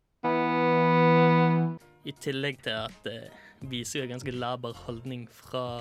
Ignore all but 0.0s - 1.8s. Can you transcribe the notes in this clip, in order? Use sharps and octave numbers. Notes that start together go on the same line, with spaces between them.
E3 B3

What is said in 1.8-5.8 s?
I tillegg til at det viser jo en ganske laber holdning fra